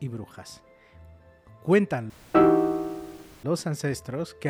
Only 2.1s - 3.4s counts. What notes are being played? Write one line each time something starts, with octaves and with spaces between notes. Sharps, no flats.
E3 D#4 F#4 G4 E6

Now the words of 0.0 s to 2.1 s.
y brujas. Cuentan